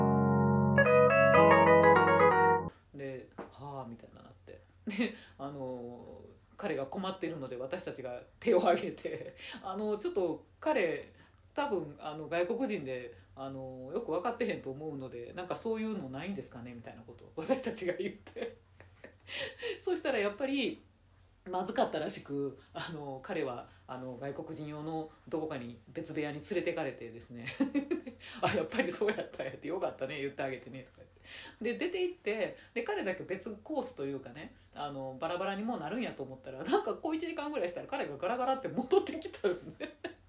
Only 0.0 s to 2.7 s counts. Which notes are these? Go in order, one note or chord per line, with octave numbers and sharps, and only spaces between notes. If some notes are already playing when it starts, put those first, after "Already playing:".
Already playing: F#2 C#3 G#3 F#4 A#4
C#5
B4 D#5
C#5 E5
F#2 E3 G#3 B4 D#5
A#4 C#5
B4 D#5
G#4 B4
F#4 A#4
A#4 C#5
G#4 B4
F#4 A#4